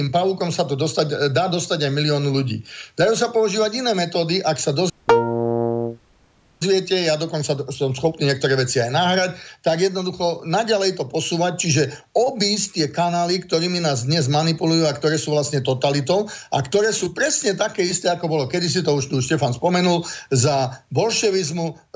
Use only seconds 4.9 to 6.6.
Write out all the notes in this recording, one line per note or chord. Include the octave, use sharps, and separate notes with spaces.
A#2 A#4